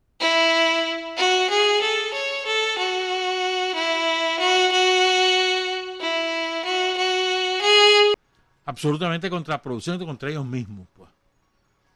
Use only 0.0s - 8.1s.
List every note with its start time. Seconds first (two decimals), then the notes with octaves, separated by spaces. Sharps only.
0.20 E4
1.17 F#4
1.50 G#4
1.81 A4
2.13 C#5
2.46 A4
2.78 F#4
3.75 E4
4.39 F#4
4.72 F#4
6.00 E4
6.65 F#4
6.97 F#4
7.61 G#4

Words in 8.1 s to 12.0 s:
absolutamente contraproducente contra ellos mismos, pues.